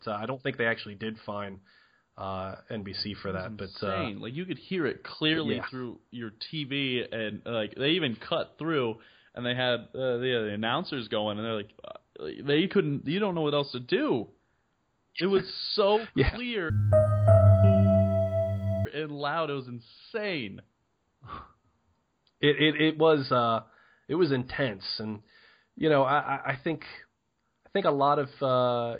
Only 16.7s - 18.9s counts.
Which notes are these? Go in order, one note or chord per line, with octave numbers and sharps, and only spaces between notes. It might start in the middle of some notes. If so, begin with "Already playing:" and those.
Already playing: G#2
G#2 D#5
G2 E5
G3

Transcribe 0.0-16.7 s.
uh, I don't think they actually did fine uh, NBC for that. But uh, insane. like you could hear it clearly Yeah. through your TV, and like they even cut through, and they had uh, the, the announcers going, and they're like, uh, they couldn't. You don't know what else to do. It was so Yeah. clear